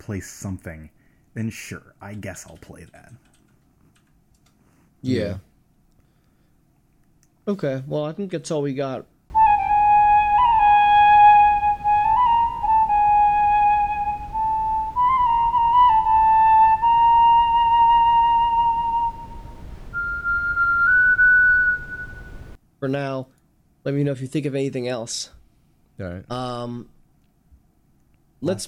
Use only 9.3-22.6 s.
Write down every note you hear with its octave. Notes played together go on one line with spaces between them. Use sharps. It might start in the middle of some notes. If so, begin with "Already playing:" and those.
A5
G#5
G5
G#5
B5
A#5
A5
G#5
G#5
A5
B5
A#5
G#5
A5
G#5
A5
B5
C6
B5
A#5
B5
A#5
B5
A5
A5
A#5
F6
F6
F6
F#6
F#6